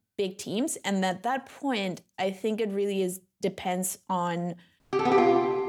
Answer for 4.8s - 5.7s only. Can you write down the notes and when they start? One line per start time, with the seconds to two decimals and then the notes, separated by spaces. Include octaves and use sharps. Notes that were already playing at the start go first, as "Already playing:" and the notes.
4.93 G4
4.99 A4
5.05 B3
5.12 G4
5.18 F4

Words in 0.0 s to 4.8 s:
big teams. And at that point, I think it really is depends on